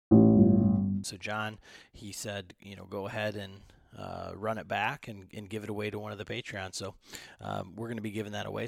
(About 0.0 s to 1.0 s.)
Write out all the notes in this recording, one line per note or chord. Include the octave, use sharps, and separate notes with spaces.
A1
G1
G1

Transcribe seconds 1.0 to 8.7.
So John, he said, you know, go ahead and uh, run it back and, and give it away to one of the Patreons. So um, we're going to be giving that away.